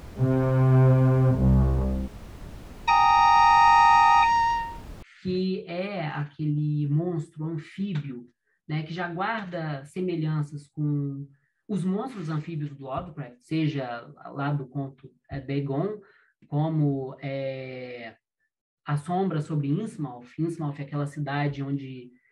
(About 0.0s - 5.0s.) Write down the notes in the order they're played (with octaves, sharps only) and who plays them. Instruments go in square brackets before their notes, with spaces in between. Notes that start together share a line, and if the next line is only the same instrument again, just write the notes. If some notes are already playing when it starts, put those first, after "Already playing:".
[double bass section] C3
C2
[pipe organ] G5 G#5 D#6 [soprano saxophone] A#5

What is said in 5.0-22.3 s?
Que é aquele monstro anfíbio, né? que já guarda semelhanças com os monstros anfíbios do Lovecraft, seja lá do conto é, Dagon, como é, A Sombra sobre Innsmouth. Innsmouth é aquela cidade onde